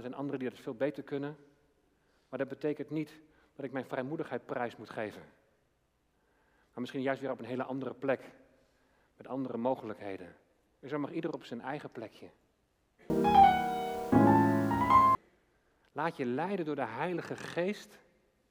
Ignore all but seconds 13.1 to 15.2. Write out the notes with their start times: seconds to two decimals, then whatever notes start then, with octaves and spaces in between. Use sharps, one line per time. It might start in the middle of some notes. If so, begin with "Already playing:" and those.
Already playing: E3 G3 A#3 D#4
13.24 G#5
13.35 G5
13.43 F#5
14.12 A2 E3 G#3 C#4 F4 G#5
14.27 A5
14.71 A#5
14.81 B5
14.90 C6